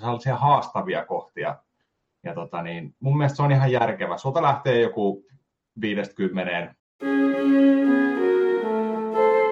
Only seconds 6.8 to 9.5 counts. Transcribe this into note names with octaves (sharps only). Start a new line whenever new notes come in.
C#4 G#4
C#4
B3 G#4
F#4 A#4
A3
A4 C5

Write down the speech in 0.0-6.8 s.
sellaisia haastavia kohtia, ja tota niin, mun mielestä se on ihan järkevä. Sulta lähtee joku 50